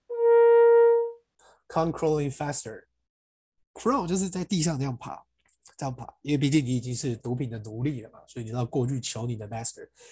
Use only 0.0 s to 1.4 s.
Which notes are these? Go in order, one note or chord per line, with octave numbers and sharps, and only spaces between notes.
A#4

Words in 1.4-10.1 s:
？Come crawling faster，crawl 就是在地上这样爬，这样吧，因为毕竟你已经是毒品的奴隶了嘛，所以你要过去求你的 master，